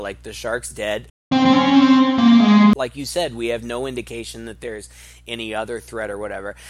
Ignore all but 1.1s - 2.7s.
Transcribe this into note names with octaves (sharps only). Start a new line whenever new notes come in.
C4
C4
C#4
C4
A#3
G#3